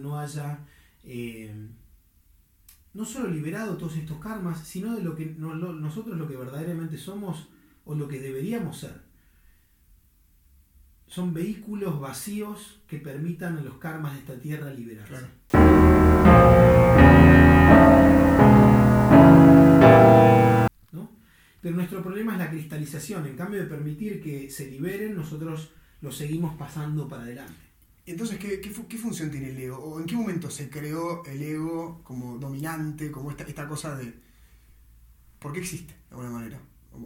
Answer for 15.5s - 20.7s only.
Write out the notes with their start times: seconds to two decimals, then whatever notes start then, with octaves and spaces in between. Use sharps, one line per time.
15.54 E1 D#2 D#3
16.25 B1 A#2 F3
16.95 E1 E2 C#3
17.68 G#1 G#2 F3 A3 C#4
18.39 C#2 B2 G#3
19.11 F#2 C#3 E3 A3 C#4
19.81 A#2 G3 B3 E4